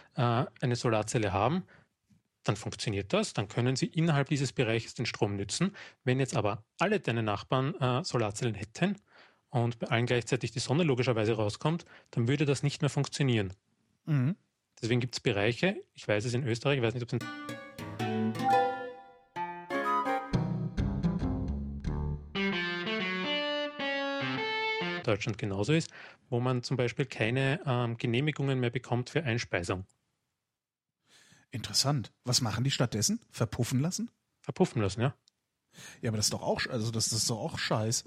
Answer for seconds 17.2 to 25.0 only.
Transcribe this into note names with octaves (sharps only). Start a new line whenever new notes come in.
D4
C#5
E2 G#2
A2 A3 F#4
E3 C4
F4 B4
F3
G#3 C#4 F4 C#5
B5 D#6
C#4 A#4 C5 G5
B2 D#3 E3 F#3
G1 C2 G2 C#3
A1 E3 F3 G3
G#1 C#2 F#2 C4
C#2
D1 D2
G3
F3
A3
F#3
D4
C#4
C3
A4
F3